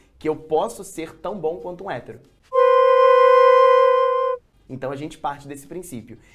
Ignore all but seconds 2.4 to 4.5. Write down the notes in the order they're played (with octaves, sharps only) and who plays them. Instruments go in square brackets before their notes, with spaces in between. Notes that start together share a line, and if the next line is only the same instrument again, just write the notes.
[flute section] B4 C5 C6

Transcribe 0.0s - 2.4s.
que eu posso ser tão bom quanto um hétero.